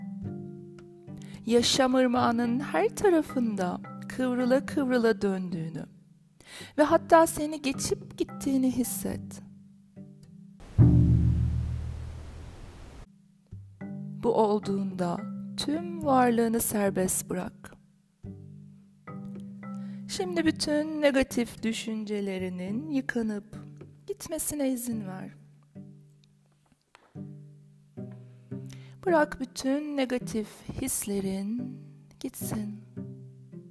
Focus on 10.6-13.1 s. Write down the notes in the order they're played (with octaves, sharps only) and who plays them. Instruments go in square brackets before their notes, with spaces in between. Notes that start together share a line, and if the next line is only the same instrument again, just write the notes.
[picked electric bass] D#1 B2 F3 D4